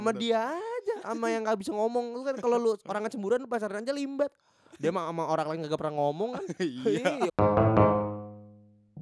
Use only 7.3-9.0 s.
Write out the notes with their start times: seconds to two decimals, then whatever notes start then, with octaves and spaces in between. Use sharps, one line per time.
7.39 G#2
7.57 A2
7.77 G#2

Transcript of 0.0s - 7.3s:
sama dia aja. Sama yang nggak bisa ngomong. Lu kan kalau lu orang cemburuan lu pacaran aja limbat. Dia mah sama orang lain gak pernah ngomong kan. Iya,